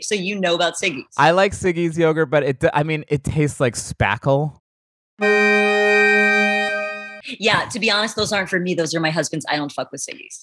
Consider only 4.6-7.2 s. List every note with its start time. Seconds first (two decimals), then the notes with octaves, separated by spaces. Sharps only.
5.22 G#3 D#5 G5 D#6